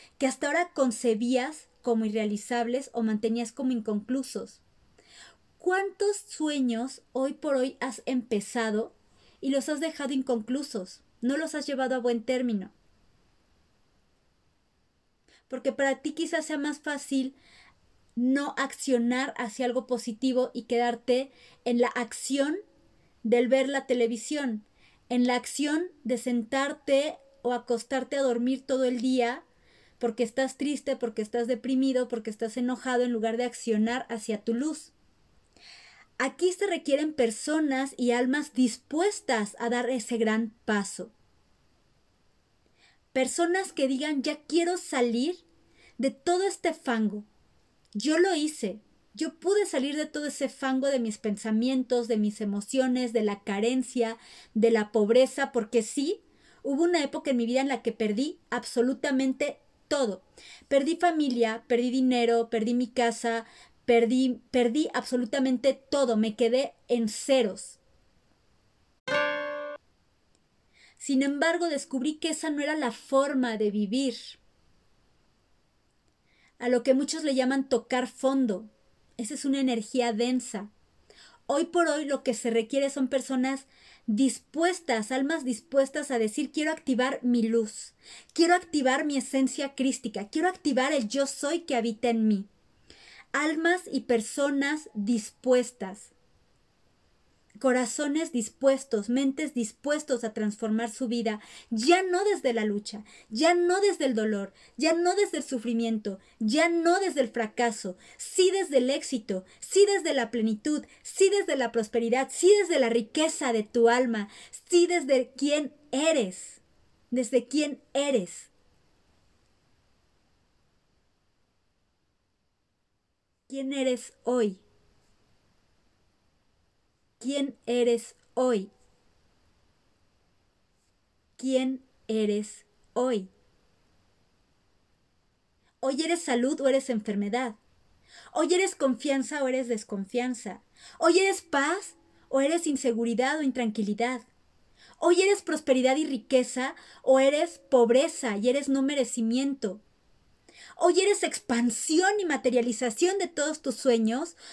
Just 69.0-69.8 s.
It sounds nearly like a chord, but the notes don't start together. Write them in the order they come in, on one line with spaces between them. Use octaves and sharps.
C5 D4 C#5